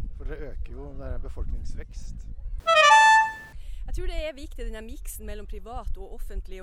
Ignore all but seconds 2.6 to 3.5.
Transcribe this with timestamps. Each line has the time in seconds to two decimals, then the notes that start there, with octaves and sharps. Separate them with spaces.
2.67 E5
2.75 D#5
2.82 D5
2.90 A5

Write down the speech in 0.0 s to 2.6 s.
for det øker jo, det er befolkningsvekst.